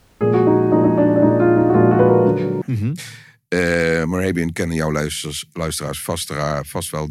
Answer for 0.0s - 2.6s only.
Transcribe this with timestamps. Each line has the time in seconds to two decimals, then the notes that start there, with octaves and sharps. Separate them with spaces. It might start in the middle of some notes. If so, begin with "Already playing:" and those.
0.21 A#2 F3 G#3 G#4
0.34 F#4
0.47 D#4
0.72 A#2 F3 G#3 D#4
0.84 D#4
0.98 D4
1.16 D4
1.22 A#2 F3 G#3 D#4
1.40 F4
1.57 D#4
1.69 F#4
1.74 A#2 F3 G#3 F4
1.91 F#4
1.99 B4
2.08 A#4
2.25 D3 F#3